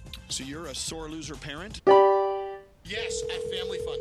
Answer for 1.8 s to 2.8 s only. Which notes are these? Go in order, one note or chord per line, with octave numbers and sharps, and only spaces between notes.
G4 D5 B5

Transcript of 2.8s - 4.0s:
Yes, at family fun